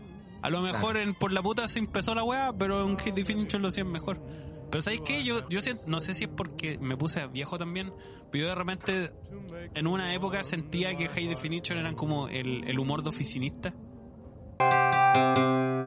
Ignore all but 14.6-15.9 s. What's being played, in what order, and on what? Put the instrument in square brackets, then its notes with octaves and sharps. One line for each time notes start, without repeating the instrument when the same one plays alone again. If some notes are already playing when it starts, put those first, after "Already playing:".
Already playing: [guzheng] C3 C4 [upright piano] F#5
[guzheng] G4
G4
C3
C3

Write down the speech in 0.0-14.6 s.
A lo mejor en por la puta se empezó la weá, pero en High Definition lo hacían mejor. Pero ¿sabéis qué? Yo, yo siento- no sé si es porque me puse viejo también, pero yo de repente en una época sentía que High Definition eran como el, el humor de oficinista.